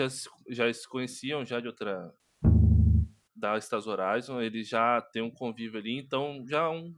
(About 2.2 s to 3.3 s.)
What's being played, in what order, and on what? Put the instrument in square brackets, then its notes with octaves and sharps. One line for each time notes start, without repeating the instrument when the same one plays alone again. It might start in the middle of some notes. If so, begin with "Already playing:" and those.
[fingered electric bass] D#2 G#2 A3 A#3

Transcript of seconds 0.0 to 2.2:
já, já se conheciam já de outra